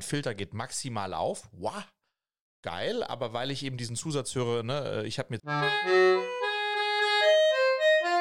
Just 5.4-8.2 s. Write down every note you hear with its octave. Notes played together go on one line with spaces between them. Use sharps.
D3
G#4
F#3
B4
G#4
G#4
G#4
D#5
C5
D#5
F4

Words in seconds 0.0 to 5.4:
Filter geht maximal auf. Wow, geil, aber weil ich eben diesen Zusatz höre, ne, äh, ich habe mir